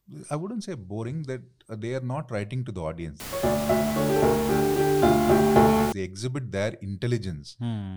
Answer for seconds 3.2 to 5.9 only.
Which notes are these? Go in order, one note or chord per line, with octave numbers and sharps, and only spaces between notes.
C#5
D2 D5
D2 E5
D3 C#5
G4
A4
D2 A#4
D3 G4
D3 G4
D2 F4
D2 G4
D2 A4